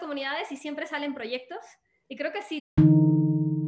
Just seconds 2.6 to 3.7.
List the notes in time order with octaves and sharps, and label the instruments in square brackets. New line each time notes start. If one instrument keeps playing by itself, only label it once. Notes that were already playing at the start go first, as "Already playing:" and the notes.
[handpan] D3 E3 D#4